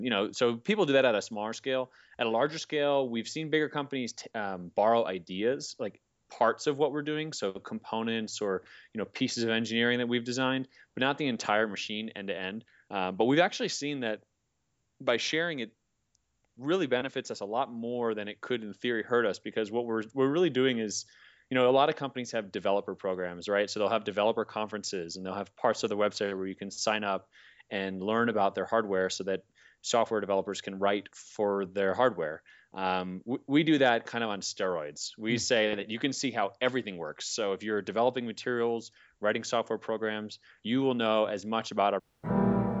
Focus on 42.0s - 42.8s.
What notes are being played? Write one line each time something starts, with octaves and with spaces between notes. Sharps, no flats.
B1 A#2 E3 G3 G#3 A#3